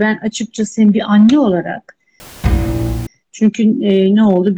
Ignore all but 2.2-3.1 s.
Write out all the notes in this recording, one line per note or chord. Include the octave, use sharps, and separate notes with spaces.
A#1 E4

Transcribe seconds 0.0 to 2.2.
Ben açıkçası bir anne olarak